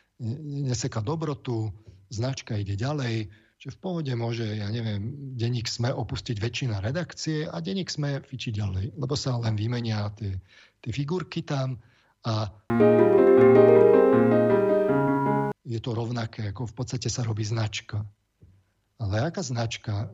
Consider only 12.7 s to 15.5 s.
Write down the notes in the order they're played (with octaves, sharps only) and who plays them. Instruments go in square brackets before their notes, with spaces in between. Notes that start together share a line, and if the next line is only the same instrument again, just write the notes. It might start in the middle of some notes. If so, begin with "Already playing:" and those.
Already playing: [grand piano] A#2
[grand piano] D#4 [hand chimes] G#4
[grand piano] G3 [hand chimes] F4
[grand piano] C4 [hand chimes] G4
[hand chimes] G4
[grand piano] A#2 [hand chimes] G4
[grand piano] D#4 [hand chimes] G#4
[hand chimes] A#4
[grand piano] G3
[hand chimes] G#4
[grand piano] C4
A#2
D#4
G3
D#4
C#3
C#3
G#3